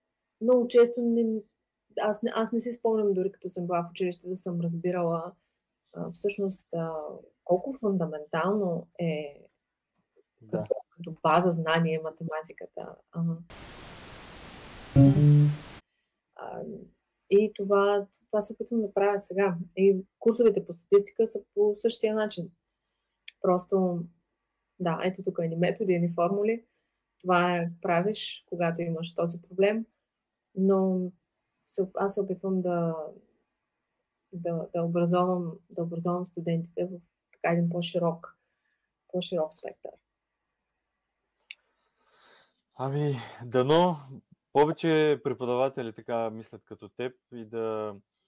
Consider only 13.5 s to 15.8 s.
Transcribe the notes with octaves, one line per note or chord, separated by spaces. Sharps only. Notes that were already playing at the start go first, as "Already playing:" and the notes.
C#3
G3
D3